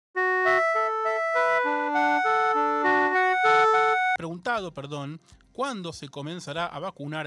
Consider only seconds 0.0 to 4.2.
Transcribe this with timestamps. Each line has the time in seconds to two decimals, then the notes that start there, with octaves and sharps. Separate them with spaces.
0.16 F#4
0.45 E5
0.75 A4
1.05 E5
1.35 B4
1.65 D4
1.95 F#5
2.25 A4
2.55 D4
2.84 F#4
3.15 F#5
3.44 A4
3.74 F#5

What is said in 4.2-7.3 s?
preguntado perdón, cuándo se comenzará a vacunar